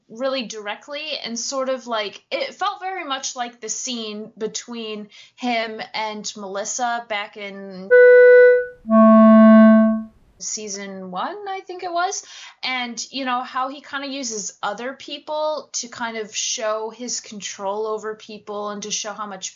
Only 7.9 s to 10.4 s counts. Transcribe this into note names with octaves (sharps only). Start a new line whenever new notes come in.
B4
A3